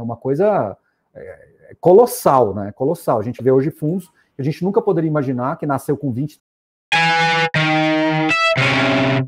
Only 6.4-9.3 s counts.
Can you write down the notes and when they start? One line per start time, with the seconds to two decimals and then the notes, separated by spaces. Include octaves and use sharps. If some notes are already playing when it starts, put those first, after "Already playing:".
6.93 B4 G#5
7.56 D#3
8.30 E5
8.57 C3 C#4